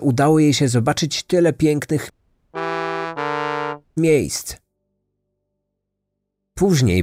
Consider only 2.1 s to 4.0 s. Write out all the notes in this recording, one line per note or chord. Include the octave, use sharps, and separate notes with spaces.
E3 G4
D3 A#4